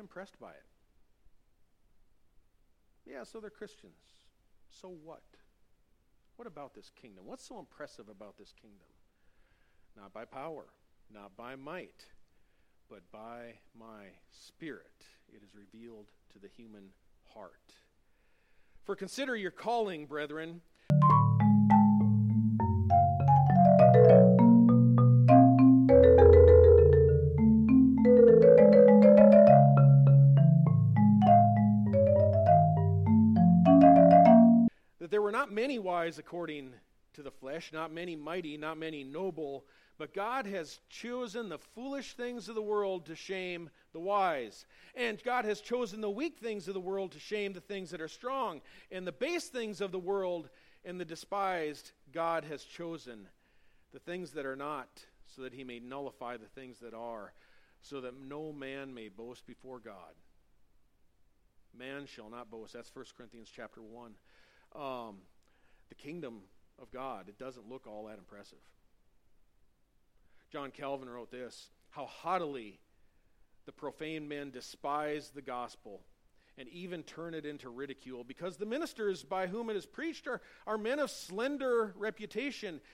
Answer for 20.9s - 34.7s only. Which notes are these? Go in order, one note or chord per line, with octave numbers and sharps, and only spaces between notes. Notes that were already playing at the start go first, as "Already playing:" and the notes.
Already playing: D3 F#3
C6
A2 B5 C#6
G#3
G#3 G5 A5
A2
A3
F#2
C#3 F5 G5
C#3
G#5
G5
F#3 F#5
F5
D5 E5
B2 D#5 F5
A4 B4
E5
F#3 C#5 D#5
A#3
B2
B2
C4 D#5 F5
C4
E2 B4 C#5
A4 B4
E2 G#4 A#4
A4 B4
E2 A4 B4
G#4 A#4
C#3 A4
A4
D3
A3
C4
A3
B4
A#4
E3 A4
B4 C#5
G#3 C5 D5
B4 C#5
G#3
C5 D5
G#3 C#5 D#5
D5 E5
C#3 D#5 F5
C#3
C#3
E3
A2
G#3
F#5
A2 D#5 F5
G#3
G2
C#5
D5
G2 D#5
E5
D#3 D#5 F5
G2
A3
F3
C#4 E5 F#5
D#5 F5
F3 D5 E5
D#5 F5
A#3 E5 F#5